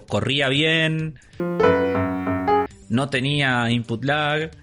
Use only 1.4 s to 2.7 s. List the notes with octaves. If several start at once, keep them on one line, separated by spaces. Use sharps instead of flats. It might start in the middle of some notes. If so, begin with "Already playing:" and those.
Already playing: F3
A4
F#2 B4
F#2
F#2
G#4